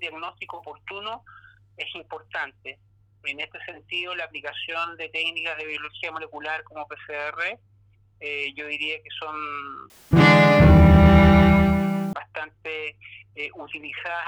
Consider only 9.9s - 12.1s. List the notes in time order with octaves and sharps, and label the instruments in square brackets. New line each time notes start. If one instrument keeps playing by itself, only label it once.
[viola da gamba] D3 G#3 D4 [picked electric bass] E3
[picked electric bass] D1 E2 D#3 [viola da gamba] E3 G3